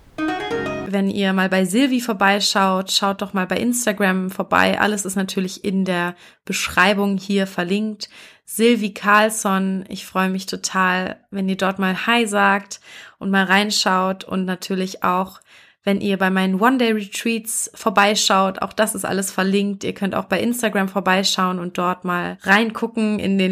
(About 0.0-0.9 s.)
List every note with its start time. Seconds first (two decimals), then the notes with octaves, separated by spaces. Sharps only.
0.18 D#4
0.28 F#4
0.40 G#4
0.50 F#2 C#3 G#3 D#4 F#4 A#4
0.66 D#5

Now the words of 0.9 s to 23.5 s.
wenn ihr mal bei Silvi vorbeischaut. Schaut doch mal bei Instagram vorbei. Alles ist natürlich in der Beschreibung hier verlinkt. Silvi Carlsson, ich freue mich total, wenn ihr dort mal Hi sagt und mal reinschaut und natürlich auch, wenn ihr bei meinen One-Day-Retreats vorbeischaut. Auch das ist alles verlinkt. Ihr könnt auch bei Instagram vorbeischauen und dort mal reingucken in den